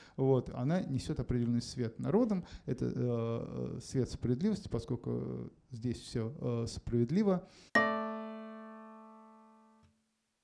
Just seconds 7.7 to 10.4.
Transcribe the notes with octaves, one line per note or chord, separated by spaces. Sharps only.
A3 D5 A#6